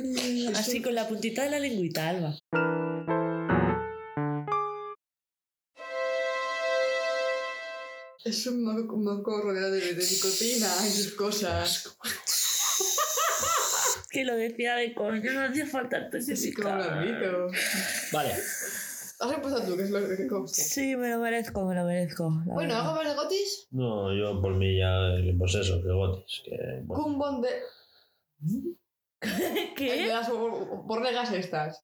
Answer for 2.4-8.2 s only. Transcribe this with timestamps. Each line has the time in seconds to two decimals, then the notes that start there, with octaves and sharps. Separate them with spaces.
2.53 E3 D4 A#4 B4 F6 E7
3.07 E3 E4 A4 C5
3.49 E2 A#2 F#3 G#4 F#6
3.69 A4
4.17 D3
4.48 G#4 D6
5.81 C5 E5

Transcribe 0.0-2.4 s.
Así con la puntita de la lengüita, Alba.